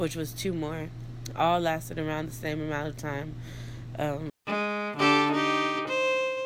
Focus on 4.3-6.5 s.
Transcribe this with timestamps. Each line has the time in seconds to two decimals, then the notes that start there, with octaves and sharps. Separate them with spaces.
4.47 G#3
4.97 D3 G4 A4
5.32 D#4 G4
5.88 C5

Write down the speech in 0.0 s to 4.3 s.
which was two more, all lasted around the same amount of time, um,